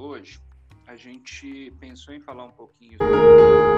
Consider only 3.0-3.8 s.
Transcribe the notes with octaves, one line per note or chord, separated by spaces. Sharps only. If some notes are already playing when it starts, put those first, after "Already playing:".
Already playing: F1 D#2 D#3 G#4 A#4
A#4
G#4